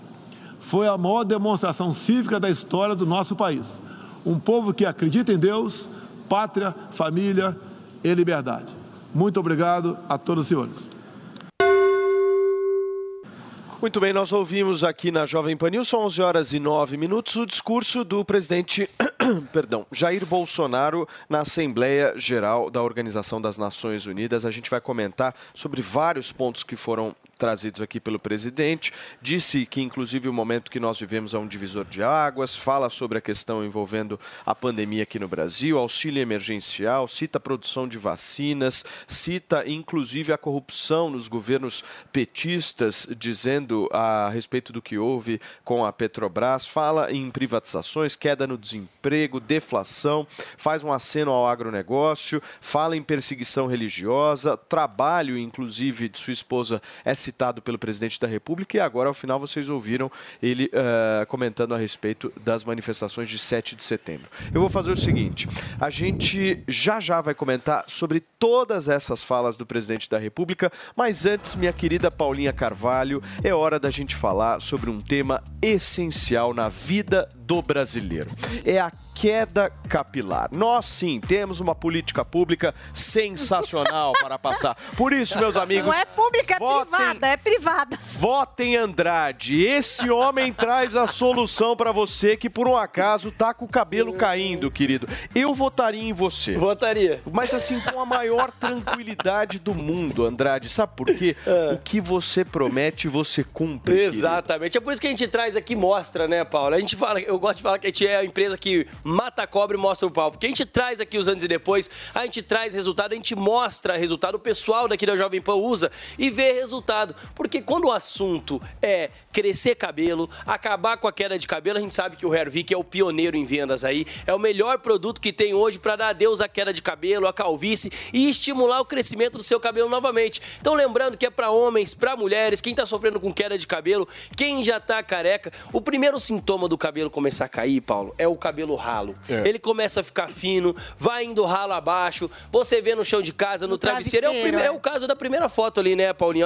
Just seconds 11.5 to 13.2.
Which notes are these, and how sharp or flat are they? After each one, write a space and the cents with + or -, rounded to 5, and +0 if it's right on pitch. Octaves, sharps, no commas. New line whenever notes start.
G4 -10